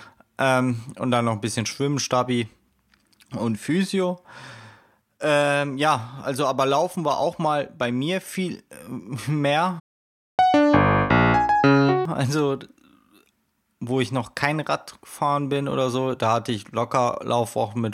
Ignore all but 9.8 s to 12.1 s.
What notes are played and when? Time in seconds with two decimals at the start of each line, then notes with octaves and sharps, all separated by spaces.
10.39 F#5
10.54 D4
10.73 G1
11.10 A#1
11.34 G#5
11.49 G#5
11.64 C#3
11.89 F#4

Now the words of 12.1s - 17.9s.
Also wo ich noch kein Rad gefahren bin oder so, da hatte ich locker Laufwochen mit